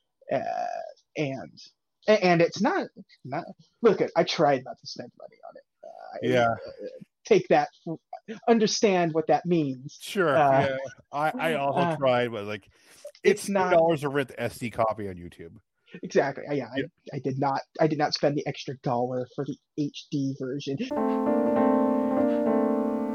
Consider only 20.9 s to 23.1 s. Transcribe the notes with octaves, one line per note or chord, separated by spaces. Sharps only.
D4
A3 C4
A#3 D4
D4
A3 C4
C4
A#3 D4
A3 C4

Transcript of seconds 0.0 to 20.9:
uh, and and it's not not look. I tried not to spend money on it. Uh, I- Yeah. uh, take that. Understand what that means. Sure. Uh, yeah. I, I also uh, tried, but like it's it's not- dollars to rent the SD copy on YouTube. Exactly. Yeah, Yeah. I, I did not. I did not spend the extra dollar for the HD version.